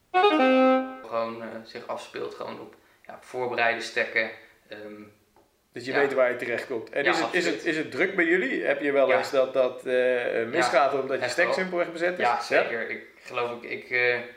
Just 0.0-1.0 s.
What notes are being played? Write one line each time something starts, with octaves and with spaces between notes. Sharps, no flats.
F#4
G#4
D#4
C4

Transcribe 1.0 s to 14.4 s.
gewoon zich afspeelt gewoon op ja, voorbereide stekken. Ehm, dus je Ja. weet waar je terecht komt. En Ja, is, het, is, het, is het druk bij jullie? Heb je wel eens dat dat eh, misgaat omdat je stek simpelweg bezet is? ja, zeker. Ik geloof, ik, ik eh,